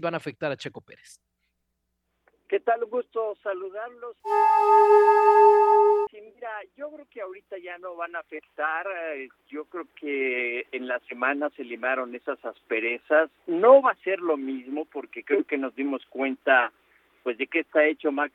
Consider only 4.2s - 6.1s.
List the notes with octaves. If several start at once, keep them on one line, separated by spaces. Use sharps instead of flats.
G#4 A5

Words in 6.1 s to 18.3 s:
Y mira, yo creo que ahorita ya no van a afectar. eh, Yo creo que en la semana se limaron esas asperezas. No va a ser lo mismo porque creo que nos dimos cuenta pues de qué está hecho Max